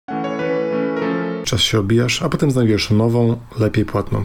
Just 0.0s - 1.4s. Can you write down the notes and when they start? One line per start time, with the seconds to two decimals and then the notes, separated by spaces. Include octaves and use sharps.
0.08 E3 A3 C#4 F#5
0.24 C#5
0.39 E3 A3 C#4 B4
0.71 E3 A3 C#4
0.97 A#4
1.02 F3 A3 C#4 A4